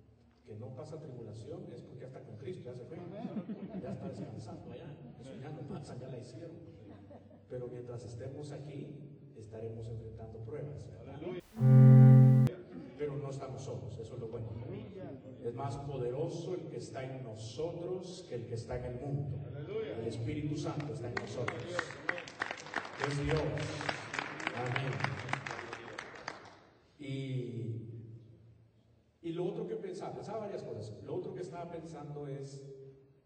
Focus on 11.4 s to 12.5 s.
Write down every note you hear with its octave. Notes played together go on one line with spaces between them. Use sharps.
C3 A3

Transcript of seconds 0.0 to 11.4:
que- no pasa tribulación es porque ya está con Cristo, ya se fue. Ya está descansando allá. Eso ya no pasa, ya la hicieron. Pero mientras estemos aquí, estaremos enfrentando pruebas.